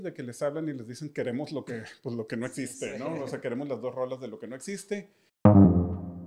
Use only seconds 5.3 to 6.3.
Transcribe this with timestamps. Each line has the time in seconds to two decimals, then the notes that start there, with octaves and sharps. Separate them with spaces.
5.45 G#2
5.55 G2
5.64 F2